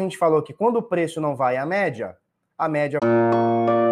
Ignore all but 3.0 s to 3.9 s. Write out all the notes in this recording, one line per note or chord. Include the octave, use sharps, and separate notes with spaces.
A#2
C#6
D5